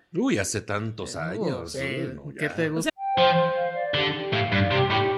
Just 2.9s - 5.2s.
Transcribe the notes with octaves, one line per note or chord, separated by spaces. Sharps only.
G5
F3 C5
C5
F5
D5
D3 G4
G4
A2 F5
G2 D5
C3 G4
A2 G4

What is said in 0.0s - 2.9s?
Uy, hace tantos años. Eh, no, ¿Qué te O gusta?